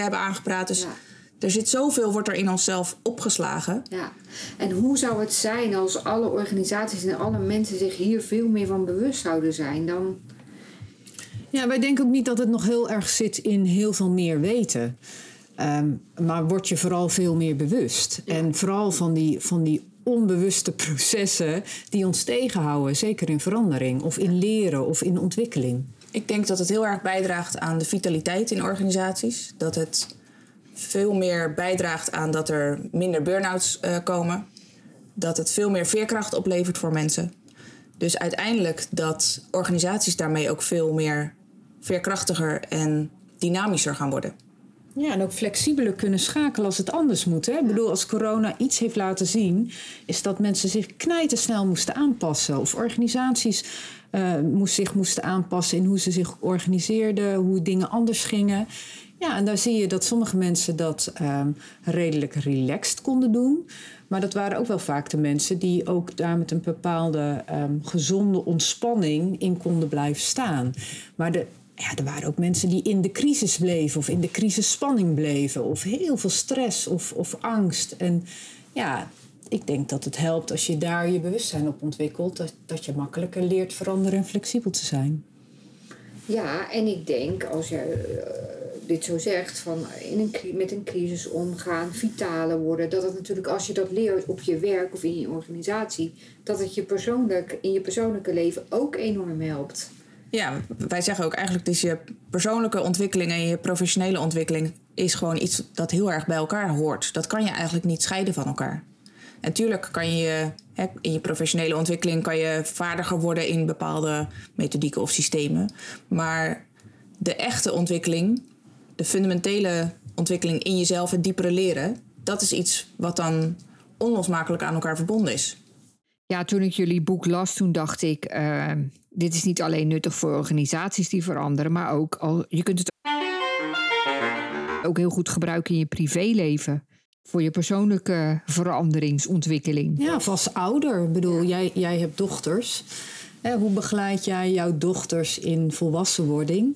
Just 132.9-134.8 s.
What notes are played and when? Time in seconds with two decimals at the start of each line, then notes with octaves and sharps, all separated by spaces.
133.05 D4
133.20 F#4
133.40 C5
133.59 D#3
133.73 F5
133.90 A#4
134.05 C#3
134.20 A#2
134.34 D4
134.49 D2
134.67 D#2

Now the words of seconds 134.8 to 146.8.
ook heel goed gebruiken in je privéleven. Voor je persoonlijke veranderingsontwikkeling. Ja, of als ouder. Ik bedoel, jij, jij hebt dochters. Hè, hoe begeleid jij jouw dochters in volwassenwording?